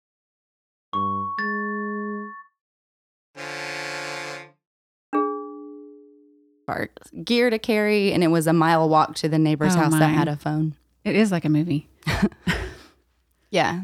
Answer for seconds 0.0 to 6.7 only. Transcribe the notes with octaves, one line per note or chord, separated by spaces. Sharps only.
G2 C#6
G#3 A6
D3 F3 C#4
D4 G#4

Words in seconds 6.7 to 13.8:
our gear to carry, and it was a mile walk to the neighbor's Oh, house that had a phone. It is like a movie. Yeah.